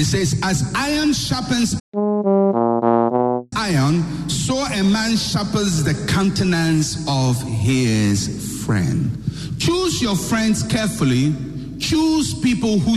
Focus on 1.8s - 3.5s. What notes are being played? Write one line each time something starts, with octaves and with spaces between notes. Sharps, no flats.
G#3
G3
A#2
A#2
B2